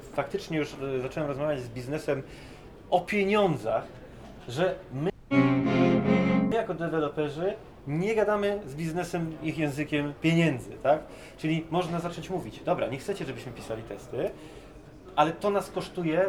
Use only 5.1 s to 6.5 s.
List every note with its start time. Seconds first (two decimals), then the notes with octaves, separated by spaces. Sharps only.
5.31 C3 F#3 C4 C#4
5.65 C3 F3 G#3 C4 F4
6.01 F#2 C#3 G#3 C4